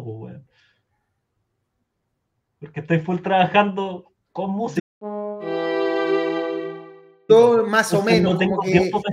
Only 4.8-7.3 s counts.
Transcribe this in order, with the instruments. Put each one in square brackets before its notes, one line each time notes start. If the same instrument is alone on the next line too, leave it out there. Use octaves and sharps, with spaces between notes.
[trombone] G#3
[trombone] E3 [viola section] G4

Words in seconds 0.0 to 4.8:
pues, weón. Porque estoy full trabajando con música.